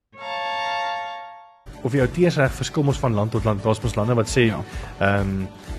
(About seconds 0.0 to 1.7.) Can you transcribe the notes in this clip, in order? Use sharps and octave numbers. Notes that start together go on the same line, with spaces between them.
C#5 F5 A5 A#5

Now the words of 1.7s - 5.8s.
of die outeursreg verskil mos van land tot land. Daar's mos lande wat sê Ja. ehm um,